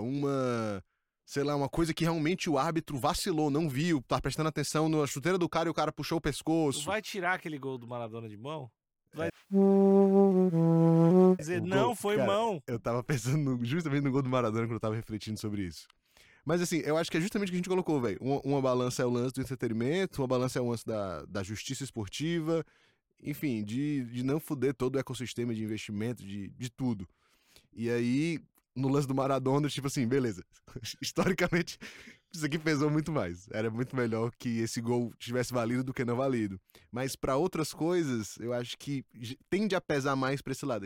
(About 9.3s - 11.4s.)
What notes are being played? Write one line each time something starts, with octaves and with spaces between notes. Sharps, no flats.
G3
F#3
E3
F#3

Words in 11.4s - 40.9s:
dizer, não, gol- foi cara, mão. Eu tava pensando no- justamente no gol do Maradona quando eu tava refletindo sobre isso. Mas assim, eu acho que é justamente o que a gente colocou, velho. Uma, uma balança é o lance do entretenimento, uma balança é o lance da, da justiça esportiva, enfim, de, de não fuder todo o ecossistema de investimento, de, de tudo. E aí, no lance do Maradona, tipo assim, beleza. Historicamente, isso aqui pesou muito mais. Era muito melhor que esse gol tivesse valido do que não valido. Mas pra outras coisas, eu acho que tende a pesar mais pra esse lado